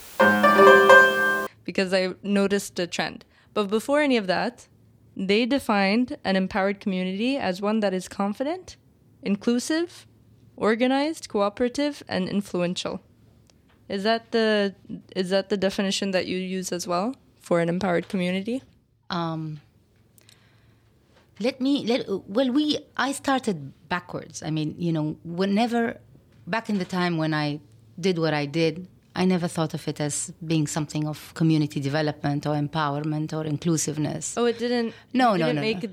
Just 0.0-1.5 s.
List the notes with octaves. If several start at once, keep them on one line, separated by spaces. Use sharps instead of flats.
G#2 C5
D5
G3 D5
C5
C5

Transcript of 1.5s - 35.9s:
because I noticed a trend. But before any of that, they defined an empowered community as one that is confident, inclusive, organized, cooperative, and influential. Is that the is that the definition that you use as well for an empowered community? Um, let me let well we I started backwards. I mean, you know, whenever back in the time when I did what I did, I never thought of it as being something of community development or empowerment or inclusive-ness. Oh, it didn't. no, it no, didn't no, make no.